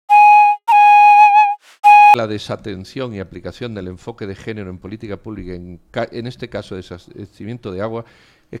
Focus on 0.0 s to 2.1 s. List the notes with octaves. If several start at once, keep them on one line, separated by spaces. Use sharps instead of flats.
G#5
A#5
G#5
G#5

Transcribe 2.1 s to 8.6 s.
la desatención y aplicación del enfoque de género en política pública, en, en este caso desabastecimiento de agua, es